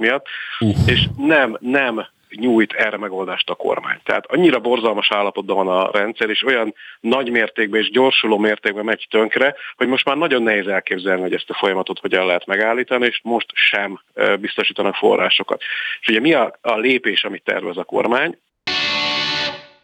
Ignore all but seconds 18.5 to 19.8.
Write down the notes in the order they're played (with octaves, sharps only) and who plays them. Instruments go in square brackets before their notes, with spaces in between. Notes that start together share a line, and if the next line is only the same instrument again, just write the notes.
[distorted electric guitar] D4 F#4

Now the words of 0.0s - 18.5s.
miatt. Uh. És nem, nem nyújt erre megoldást a kormány. Tehát annyira borzalmas állapotban van a rendszer, és olyan nagy mértékben és gyorsuló mértékben megy tönkre, hogy most már nagyon nehéz elképzelni, hogy ezt a folyamatot hogyan lehet megállítani, és most sem biztosítanak forrásokat. És ugye mi a, a lépés, amit tervez a kormány?